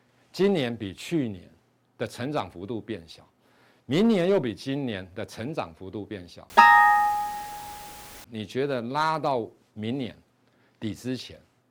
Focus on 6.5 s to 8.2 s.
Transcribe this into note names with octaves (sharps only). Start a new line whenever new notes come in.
G#5 A#5 D#6 E6